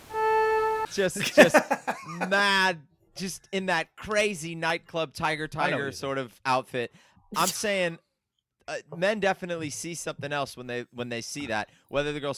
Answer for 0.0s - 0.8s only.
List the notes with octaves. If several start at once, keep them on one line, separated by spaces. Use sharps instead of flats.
A4